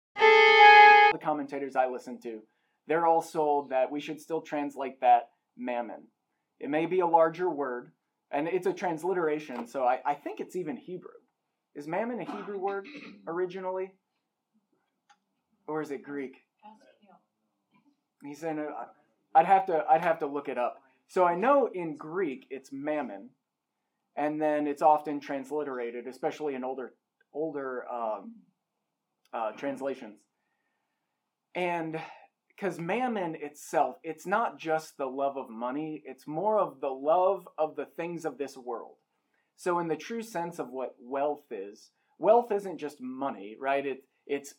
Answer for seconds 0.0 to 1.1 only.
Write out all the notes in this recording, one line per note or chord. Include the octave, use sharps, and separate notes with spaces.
G#4 A4
G#5